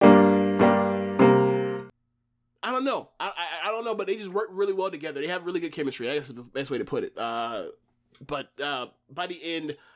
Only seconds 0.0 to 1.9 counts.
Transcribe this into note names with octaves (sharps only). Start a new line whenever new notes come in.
G2 G3 A#3 D4 G4
G2 G3 A#3 D4 G4
C3 G3 A#3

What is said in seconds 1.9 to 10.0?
I don't know, I, I I don't know, but they just work really well together. They have really good chemistry. I guess is the best way to put it. Uh, but uh, by the end,